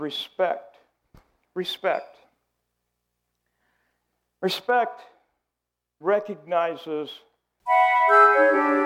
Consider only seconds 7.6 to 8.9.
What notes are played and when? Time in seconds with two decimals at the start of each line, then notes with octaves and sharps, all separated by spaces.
7.67 E5 F#5 B5
8.08 G#4 E6 G6
8.35 D#4 C#5
8.51 D4 G4